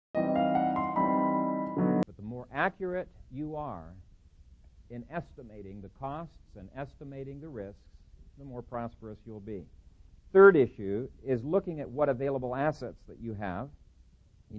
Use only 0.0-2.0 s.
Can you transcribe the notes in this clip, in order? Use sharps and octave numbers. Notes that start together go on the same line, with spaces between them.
E3 G3 C4 D#4 D#5
F5
F#5
C6
E3 G3 C4 D#4 B5
D3 F#3 B3 D#4